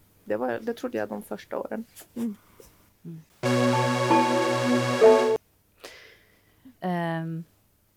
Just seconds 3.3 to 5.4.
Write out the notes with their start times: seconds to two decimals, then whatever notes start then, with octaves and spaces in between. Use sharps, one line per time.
3.43 B2 C#5
3.73 A5 C#6
4.10 E4 A5 C#6
5.01 A4 E5 A5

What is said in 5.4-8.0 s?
Um,